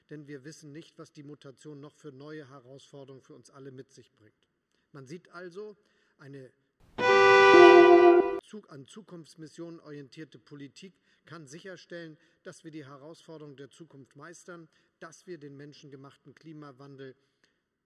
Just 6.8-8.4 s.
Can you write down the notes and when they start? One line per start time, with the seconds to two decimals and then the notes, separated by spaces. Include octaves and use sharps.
7.01 G4 B4
7.54 F4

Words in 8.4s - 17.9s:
an Zukunftsmissionen orientierte Politik kann sicherstellen, dass wir die Herausforderungen der Zukunft meistern, dass wir den menschengemachten Klimawandel